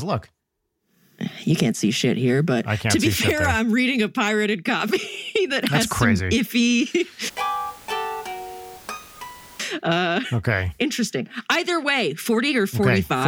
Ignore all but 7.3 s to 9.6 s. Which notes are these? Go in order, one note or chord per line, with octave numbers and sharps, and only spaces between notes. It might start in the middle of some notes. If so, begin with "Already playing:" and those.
B4 G5 G#5 D6
G4 A4 F#5 A5
F#4 A#4
D#6
B5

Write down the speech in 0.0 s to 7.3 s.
Look you can't see shit here, but to be fair, I'm reading a pirated copy that has crazy. some iffy.